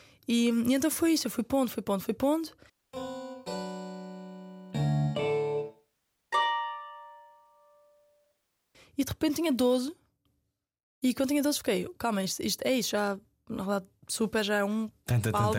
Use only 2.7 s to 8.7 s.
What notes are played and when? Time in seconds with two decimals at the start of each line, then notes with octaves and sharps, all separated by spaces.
2.94 B3 C4
3.46 F#3 D4 B4
4.75 D2 C#4 A#4
5.16 A2 D3 A4 D5
6.32 D5 A#5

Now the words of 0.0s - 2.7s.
E, e então foi isso, eu fui pondo, fui pondo, fui pondo,